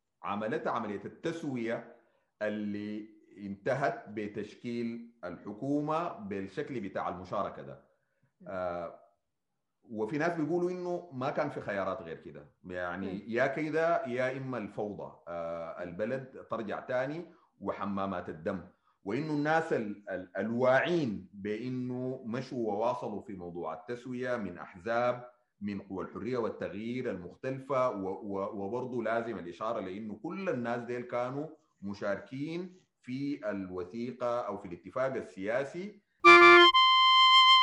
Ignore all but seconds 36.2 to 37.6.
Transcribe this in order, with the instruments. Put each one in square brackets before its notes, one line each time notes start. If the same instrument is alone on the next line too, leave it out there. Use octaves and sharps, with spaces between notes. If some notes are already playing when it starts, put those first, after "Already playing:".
[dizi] F4 [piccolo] D6
[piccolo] D6
C6
C6